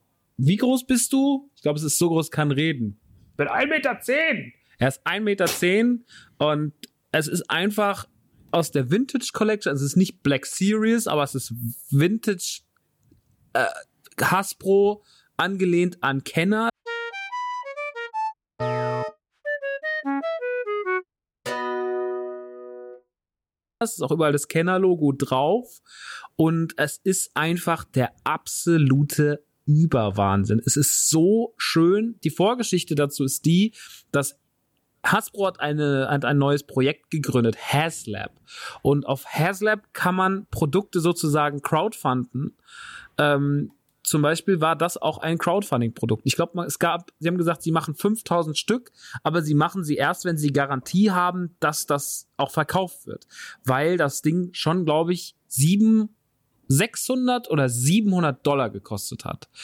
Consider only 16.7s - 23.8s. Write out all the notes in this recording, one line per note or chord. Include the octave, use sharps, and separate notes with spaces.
A#4
G5
B5
C#5
D5
A#4
A5
B2 A4 D#5
D5
C#5
D#5
C#4
E5
B4
G#4
F#4
B3 F#4 B4 D#5